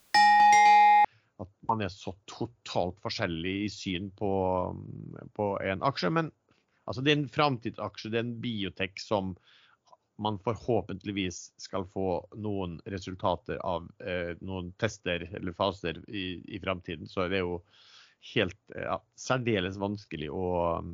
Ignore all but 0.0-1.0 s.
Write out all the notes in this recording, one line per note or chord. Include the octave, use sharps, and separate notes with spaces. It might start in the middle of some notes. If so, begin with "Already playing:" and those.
G#5 A#6
G#5
C7
G#5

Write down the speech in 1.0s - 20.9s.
at, man er så totalt forskjellig i syn på, på en aksje. Men altså, det er en framtidsaksje, det er en biotek som man forhåpentligvis skal få noen resultater av eh, noen tester eller faser i, i framtiden. Så det er jo helt ja, særdeles vanskelig å,